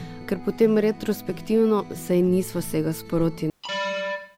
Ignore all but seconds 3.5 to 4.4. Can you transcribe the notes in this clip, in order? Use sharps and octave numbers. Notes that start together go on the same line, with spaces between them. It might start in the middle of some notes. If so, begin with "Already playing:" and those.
D5 B5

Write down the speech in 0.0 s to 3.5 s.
ker potem retrospektivno se jim nismo vsega sproti.